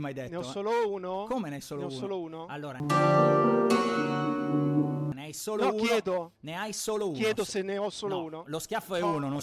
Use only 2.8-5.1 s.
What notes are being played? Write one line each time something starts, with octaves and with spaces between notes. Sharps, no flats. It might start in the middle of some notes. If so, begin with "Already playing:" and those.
Already playing: D3
F3 G3 G4
A#3
A#3
F#3 A#3 F#4
D3
D3
D3
D3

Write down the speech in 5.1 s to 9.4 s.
ne hai solo no, uno. chiedo. Ne hai solo uno. Chiedo se ne ho solo no, uno. Lo schiaffo è oh, uno, non okay.